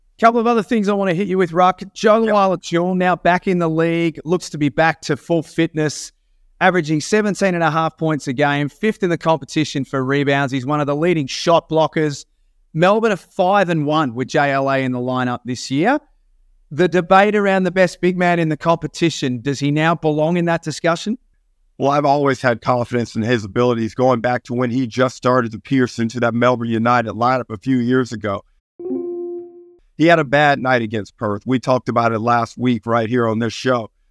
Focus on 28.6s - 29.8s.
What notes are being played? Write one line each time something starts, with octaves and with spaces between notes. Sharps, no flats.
F4
F#4
C4
F4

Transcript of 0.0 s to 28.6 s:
Couple of other things I want to hit you with, Ruck. Joe yep. Lila now back in the league, looks to be back to full fitness, averaging 17 and a half points a game, fifth in the competition for rebounds. He's one of the leading shot blockers. Melbourne are five and one with JLA in the lineup this year. The debate around the best big man in the competition, does he now belong in that discussion? Well, I've always had confidence in his abilities going back to when he just started to pierce into that Melbourne United lineup a few years ago.